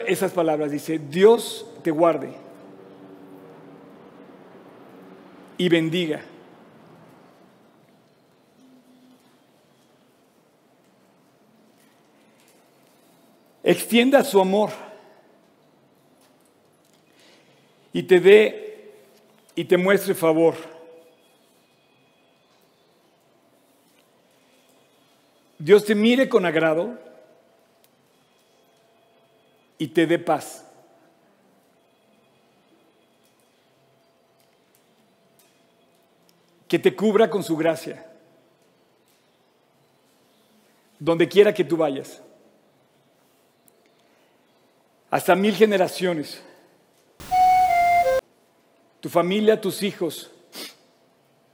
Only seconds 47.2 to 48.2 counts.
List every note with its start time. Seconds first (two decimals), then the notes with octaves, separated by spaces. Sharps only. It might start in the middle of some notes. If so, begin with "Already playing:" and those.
47.31 F#5
47.68 F5
48.04 C5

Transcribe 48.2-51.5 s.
tu familia, tus hijos,